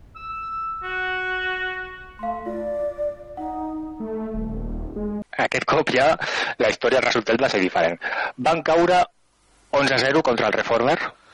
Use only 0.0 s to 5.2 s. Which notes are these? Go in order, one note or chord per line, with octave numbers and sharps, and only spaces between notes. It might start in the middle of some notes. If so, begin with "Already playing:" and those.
E6
F#4
A3 F5 C6
F4 D5
D#4 F#5
A3
D#1
G#3